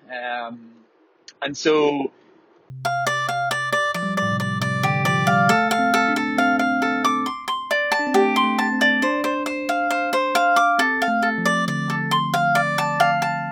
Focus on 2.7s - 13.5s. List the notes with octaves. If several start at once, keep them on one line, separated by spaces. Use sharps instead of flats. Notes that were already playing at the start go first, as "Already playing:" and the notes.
Already playing: C3
F5
D5
F5
D5
D5
F3 D5
G3
D5
A2
C3
D5
C3 D5
D3 G4
F3 D5
G3 F5
A3 A4
F5
C4
A4
D4
A4
C4 F5
F5
A4
D6
C6
C6
D5
A5
D4
C4
A3 G4
C6
A3
A5
C4
D5
D4 C5
C5
C5
F5
C5
C5
F5
D6
C4 A4
F5
A3
A4
F3
D5
D3 D5
A4
C6
F5
D5
A5
F5
A5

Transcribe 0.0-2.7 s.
Um, and so,